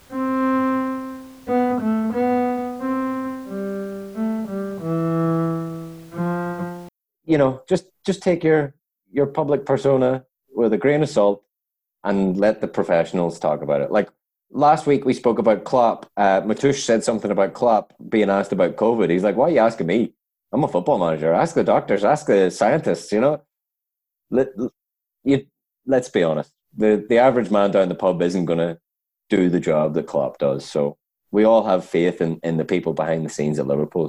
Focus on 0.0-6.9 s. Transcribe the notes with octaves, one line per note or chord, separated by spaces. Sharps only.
C4
B3
A3
B3
C4
G3
A3
G3
E3
F3